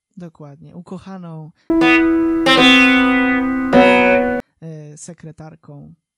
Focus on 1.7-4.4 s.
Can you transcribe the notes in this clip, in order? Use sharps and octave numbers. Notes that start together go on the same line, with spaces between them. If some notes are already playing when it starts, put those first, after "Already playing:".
Already playing: E4
B3
C4
B3 C4
F#3 B3